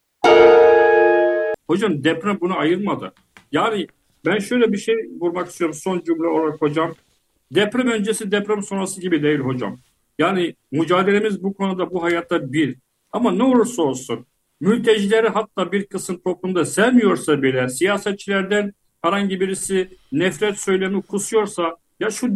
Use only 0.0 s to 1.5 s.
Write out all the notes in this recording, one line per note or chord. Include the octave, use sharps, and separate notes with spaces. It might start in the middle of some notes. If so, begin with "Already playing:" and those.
F4 A4 A#4 D#5 F#5 G#5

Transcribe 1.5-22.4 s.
Hocam deprem bunu ayırmadı. Yani ben şöyle bir şey vurmak istiyorum son cümle olarak hocam. Deprem öncesi deprem sonrası gibi değil hocam. Yani mücadelemiz bu konuda bu hayatta bir. Ama ne olursa olsun mültecileri hatta bir kısım toplumda sevmiyorsa bile siyasetçilerden herhangi birisi nefret söylemi kusuyorsa ya şu